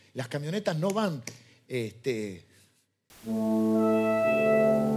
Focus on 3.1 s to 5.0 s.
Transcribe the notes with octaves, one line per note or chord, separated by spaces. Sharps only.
A2 A3
E5
D2 C3 A3